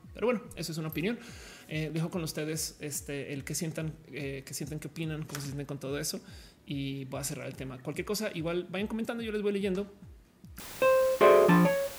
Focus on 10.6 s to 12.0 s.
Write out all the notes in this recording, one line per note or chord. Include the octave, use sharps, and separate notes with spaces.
C5
F#4 G#4 A4 C5 D5 E5
F3 D4 A5
C#5